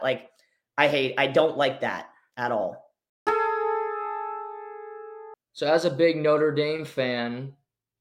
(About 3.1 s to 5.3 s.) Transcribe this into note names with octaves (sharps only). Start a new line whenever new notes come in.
G#4 A4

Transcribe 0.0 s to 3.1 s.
Like I hate I don't like that at all.